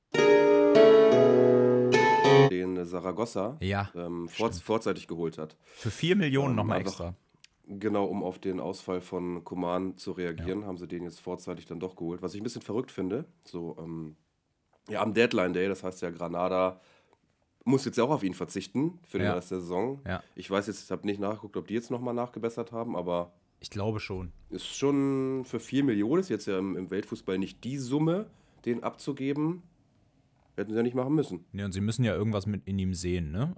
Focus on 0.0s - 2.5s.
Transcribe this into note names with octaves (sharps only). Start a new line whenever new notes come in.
D4 G#4 A#4
A3 C#4 E4
B2 G#4
A4 G#5 B5
C#3 C4 D#5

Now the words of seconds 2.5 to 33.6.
den Saragossa Ja, ähm, vor, vorzeitig geholt hat. Für 4 Millionen Ähm, nochmal extra. Genau, um auf den Ausfall von Koman zu reagieren, haben sie den jetzt vorzeitig dann doch geholt. Was ich ein bisschen verrückt finde, so ähm, ja, am Deadline Day, das heißt ja, Granada muss jetzt ja auch auf ihn verzichten für den Ja. Rest der Saison. Ja. Ich weiß jetzt, ich habe nicht nachgeguckt, ob die jetzt nochmal nachgebessert haben, aber Ich glaube schon. ist schon für 4 Millionen, ist jetzt ja im, im Weltfußball nicht die Summe, den abzugeben. Hätten sie ja nicht machen müssen. Ja, und sie müssen ja irgendwas mit in ihm sehen, ne?